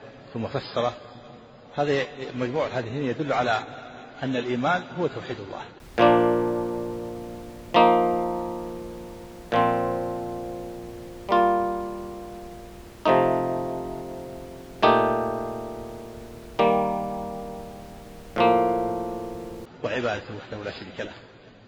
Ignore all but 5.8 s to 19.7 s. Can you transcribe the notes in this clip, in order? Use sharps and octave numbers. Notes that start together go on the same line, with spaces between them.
A#2 F3 A#3 D4
F3 A#3 D#4
A#2 F3 C4
G3 A#3 F4
C3 F3 A3 D#4
A#2 A3 D#4 G4
D#3 G3 A#3
A2 F3 A#3